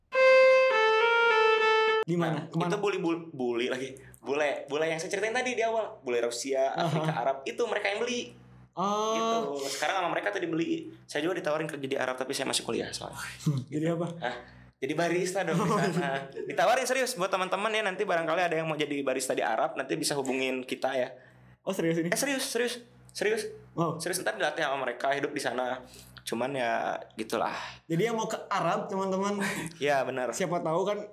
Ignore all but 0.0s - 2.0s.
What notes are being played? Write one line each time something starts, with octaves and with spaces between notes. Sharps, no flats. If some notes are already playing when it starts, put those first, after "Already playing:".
C5
A4
A#4
A4
A4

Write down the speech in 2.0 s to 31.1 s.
Di mana? Nah, itu bully bully, bully lagi. Bule, bule yang saya ceritain tadi di awal. Bule Rusia, Afrika, Arab. Itu mereka yang beli. oh Gitu. Sekarang sama mereka tuh dibeli. Saya juga ditawarin kerja di Arab tapi saya masih kuliah soalnya. jadi apa Hah? Jadi barista dong di sana. Ditawarin serius buat teman-teman ya nanti barangkali ada yang mau jadi barista di Arab nanti bisa hubungin kita ya. oh serius ini Eh serius, serius. Serius. oh Serius ntar dilatih sama mereka hidup di sana. Cuman ya gitulah. jadi yang mau ke Arab teman-teman Ya benar. siapa tahu kan